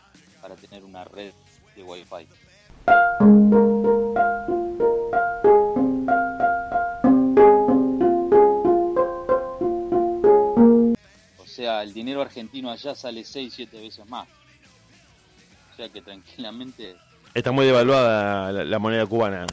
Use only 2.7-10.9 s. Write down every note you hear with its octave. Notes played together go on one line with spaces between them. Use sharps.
F5
G#3
A#4
A#4
F5
F4
A#4
F5
G#4
C4
F5
F5
F5
C4
G#4
C4
F4
G#4
F4
C5
C5
F4
F4
G#4
A#3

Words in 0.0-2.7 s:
para tener una red de Wi-Fi.